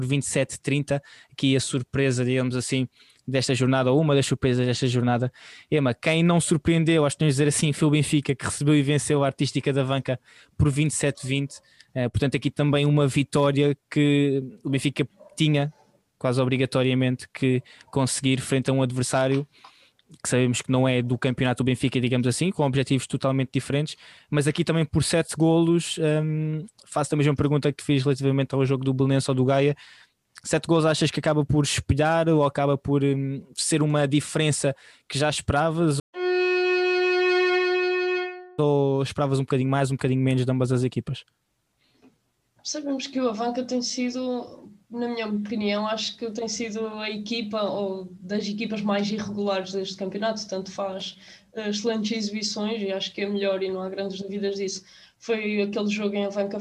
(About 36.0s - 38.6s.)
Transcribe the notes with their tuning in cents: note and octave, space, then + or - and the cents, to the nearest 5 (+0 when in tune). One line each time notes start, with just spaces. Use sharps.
F#4 -30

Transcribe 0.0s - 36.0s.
27-30, aqui a surpresa digamos assim desta jornada, ou uma das surpresas desta jornada. Ema, quem não surpreendeu, acho que tens dizer assim, foi o Benfica, que recebeu e venceu a Artística da Vanca por 27-20. Uh, eh, portanto, aqui também uma vitória que o Benfica tinha quase obrigatoriamente que conseguir frente a um adversário que sabemos que não é do campeonato do Benfica, digamos assim, com objetivos totalmente diferentes, mas aqui também por sete golos, um, faço a mesma pergunta que te fiz relativamente ao jogo do Belenense ou do Gaia, sete gols achas que acaba por espelhar ou acaba por um, ser uma diferença que já esperavas